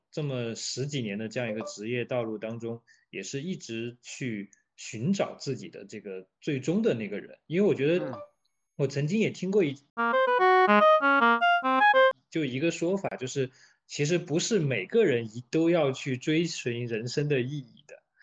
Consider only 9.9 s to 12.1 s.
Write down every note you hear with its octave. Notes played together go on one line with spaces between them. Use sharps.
A#3
C5
B4
F#4
G#3
D#5
C#4
A#3
F5
C4
G#5
C5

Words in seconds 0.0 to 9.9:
这么十几年的这样一个职业道路当中，也是一直去寻找自己的这个最终的那个人，因为我觉得。我曾经也听过一